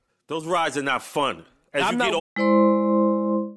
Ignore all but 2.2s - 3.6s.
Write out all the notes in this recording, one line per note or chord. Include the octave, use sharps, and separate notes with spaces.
G#3 E4 C5 D5 C6